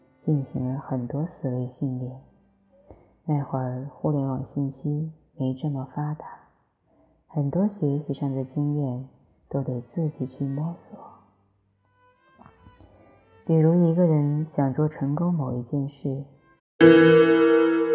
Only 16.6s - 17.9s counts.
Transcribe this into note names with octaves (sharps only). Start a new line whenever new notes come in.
E3 A#4
A#4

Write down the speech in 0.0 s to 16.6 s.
进行了很多思维训练。那会儿互联网信息没这么发达，很多学习上的经验都得自己去摸索。比如一个人想做成功某一件事，